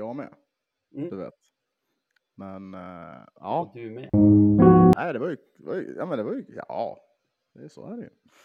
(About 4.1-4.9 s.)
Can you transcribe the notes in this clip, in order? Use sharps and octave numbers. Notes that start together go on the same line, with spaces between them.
G#2
F3 B3 F#4